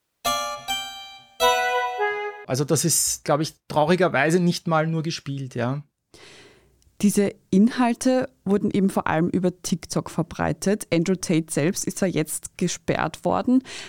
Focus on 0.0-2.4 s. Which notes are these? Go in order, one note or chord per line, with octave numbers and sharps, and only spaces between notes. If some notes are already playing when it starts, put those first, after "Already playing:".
D5 F5 G#5
G5
B4 E5 F#5
G#4